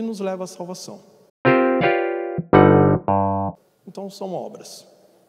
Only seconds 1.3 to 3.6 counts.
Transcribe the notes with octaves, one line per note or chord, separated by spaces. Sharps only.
C4 F4 G4 A#4 C5
F4 G4 B4 C#5 D5 F5
G1 D3 G3 D#4 F#5
G2